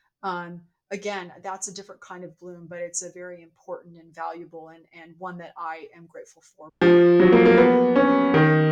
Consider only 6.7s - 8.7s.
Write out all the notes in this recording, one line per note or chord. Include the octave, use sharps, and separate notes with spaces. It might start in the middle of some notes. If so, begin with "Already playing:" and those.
F3
F#3
A#3
A#3
B3
C#4
D#3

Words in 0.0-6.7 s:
Um, again, that's a different kind of bloom, but it's a very important and valuable and and one that I am grateful for.